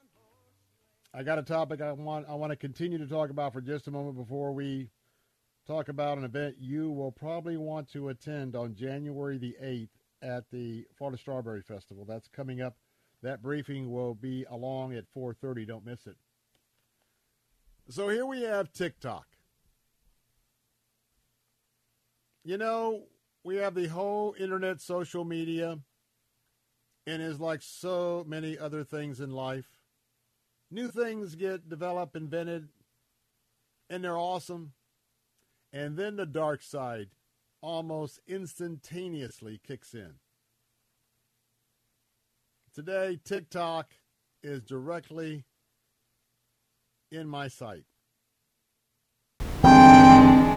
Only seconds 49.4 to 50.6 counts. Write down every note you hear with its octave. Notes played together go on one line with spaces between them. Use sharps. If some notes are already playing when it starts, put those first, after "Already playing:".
G1 D#3 E3 G#3 C4 D4 G5